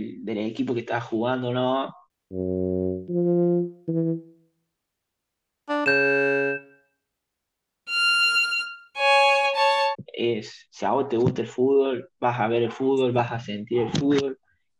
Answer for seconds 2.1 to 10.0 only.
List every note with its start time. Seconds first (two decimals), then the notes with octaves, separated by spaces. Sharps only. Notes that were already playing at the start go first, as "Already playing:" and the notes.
2.32 F#2
3.09 F3
3.88 E3
5.69 D4
5.86 C#3 G6 E7
7.90 F6
8.98 C#5 G#5
9.55 C#5 A5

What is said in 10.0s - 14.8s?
es si a vos te gusta el fútbol, vas a ver el fútbol, vas a sentir el fútbol